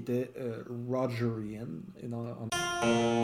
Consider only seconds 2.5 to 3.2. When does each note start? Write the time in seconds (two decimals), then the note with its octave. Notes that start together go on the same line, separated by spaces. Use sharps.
2.52 F4
2.82 A#2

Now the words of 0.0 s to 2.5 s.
était euh, Rogerian en, en